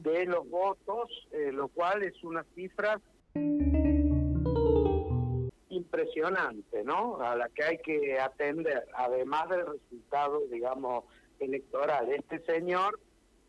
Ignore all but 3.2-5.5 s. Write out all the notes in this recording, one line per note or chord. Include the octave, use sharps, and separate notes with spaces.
E3 D4
D2 C#4
D#4
D2 D4
C3
E3
B4
D2 A#4
A4
G#4
E2 G4
B2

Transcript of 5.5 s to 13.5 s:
impresionante, ¿no? A la que hay que atender, además del resultado, digamos, electoral. Este señor